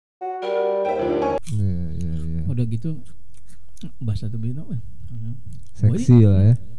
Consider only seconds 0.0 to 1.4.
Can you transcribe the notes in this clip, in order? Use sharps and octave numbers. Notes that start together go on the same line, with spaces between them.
F#4
G3 A#4
D#2 C5 E5 G5
D2 F3 D4
C#4 G#5 C#6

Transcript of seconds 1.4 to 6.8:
Iya iya iya. udah gitu bahasa tuh bintang, wah, Seksi lah ya.